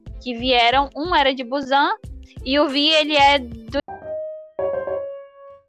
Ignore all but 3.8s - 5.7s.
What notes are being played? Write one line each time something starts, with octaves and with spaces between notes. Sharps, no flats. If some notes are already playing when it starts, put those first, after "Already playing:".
G5
D#5
C#5
C5
C#5